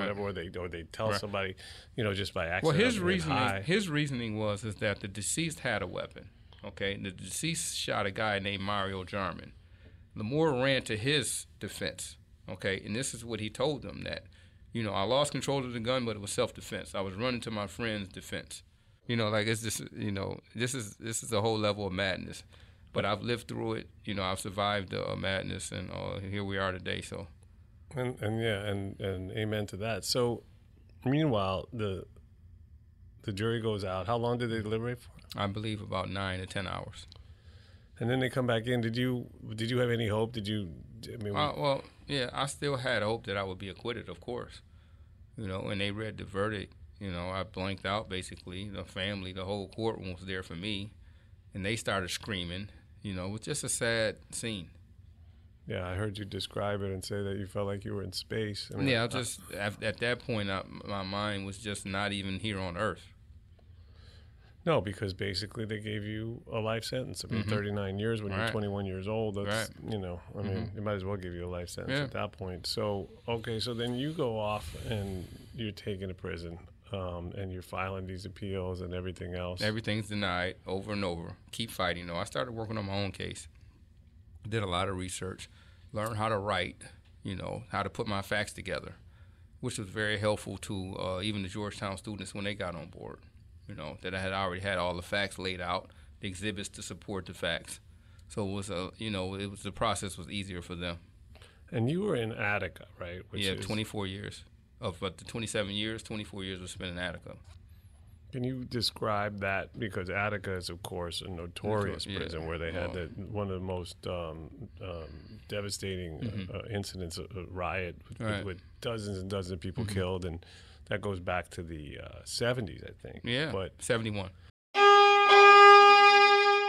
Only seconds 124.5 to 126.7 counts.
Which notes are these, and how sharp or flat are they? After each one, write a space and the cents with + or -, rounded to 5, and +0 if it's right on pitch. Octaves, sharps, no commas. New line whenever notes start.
G#4 -40
G#4 -40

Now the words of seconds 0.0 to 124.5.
whatever, or they or they tell Right. somebody, you know, just by accident. Well, his reasoning high. his reasoning was is that the deceased had a weapon. Okay, the deceased shot a guy named Mario Jarman. Lamore ran to his defense. Okay, and this is what he told them that, you know, I lost control of the gun, but it was self defense. I was running to my friend's defense. You know, like it's just you know this is this is a whole level of madness. But I've lived through it. You know, I've survived the uh, madness, and uh, here we are today. So And and yeah, and and amen to that. So, meanwhile, the the jury goes out. How long did they deliberate for? I believe about nine to ten hours. And then they come back in. Did you did you have any hope? Did you? I mean, Uh, well, yeah, I still had hope that I would be acquitted, of course. You know, and they read the verdict, you know, I blanked out basically. The family, the whole courtroom was there for me, and they started screaming. You know, it was just a sad scene. yeah, I heard you describe it and say that you felt like you were in space. I mean, yeah, I just at, at that point, I, my mind was just not even here on Earth. no, because basically they gave you a life sentence. I mean, Mhm. 39 years when you're Right. 21 years old. That's Right. you know, I mean, Mhm. they might as well give you a life sentence Yeah. at that point. So okay, so then you go off and you're taken to prison, um, and you're filing these appeals and everything else. Everything's denied over and over. Keep fighting. though. I started working on my own case. Did a lot of research. Learned how to write. You know how to put my facts together, which was very helpful to uh, even the Georgetown students when they got on board. You know that I had already had all the facts laid out, the exhibits to support the facts. So it was a you know it was the process was easier for them. And you were in Attica, right? yeah, is- 24 years of but the 27 years, 24 years was spent in Attica. Can you describe that? Because Attica is, of course, a notorious yeah. prison where they had Oh. the, one of the most um, um, devastating Mhm. uh, incidents, a, a riot with, Right. with dozens and dozens of people Mhm. killed, and that goes back to the uh, 70s, I think. Yeah, But 71.